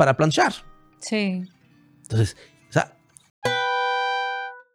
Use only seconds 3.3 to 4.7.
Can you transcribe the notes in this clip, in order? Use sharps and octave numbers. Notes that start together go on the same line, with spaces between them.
B4 G5